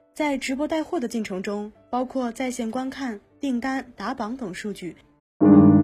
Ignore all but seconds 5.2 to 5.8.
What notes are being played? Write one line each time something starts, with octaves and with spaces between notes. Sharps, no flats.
G2 D#3 G#3 D4